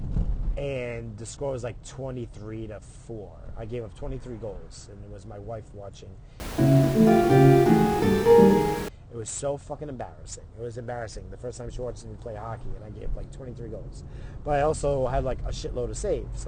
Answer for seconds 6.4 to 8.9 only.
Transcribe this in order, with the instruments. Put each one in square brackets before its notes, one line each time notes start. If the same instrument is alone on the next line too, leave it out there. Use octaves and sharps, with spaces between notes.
[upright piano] C#3 [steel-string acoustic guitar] E4 F#4
[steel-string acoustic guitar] E4 F#4
[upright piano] E3 A3
[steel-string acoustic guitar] F4 G4
F#4
[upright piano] C#3 [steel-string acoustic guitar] F4 G4
[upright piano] E3 A3 [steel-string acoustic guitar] F#4 G#4
[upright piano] G2 [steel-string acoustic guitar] G4 A4
[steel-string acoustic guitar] G#4 A#4
[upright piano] D#3 G3
[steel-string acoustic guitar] G#4 A#4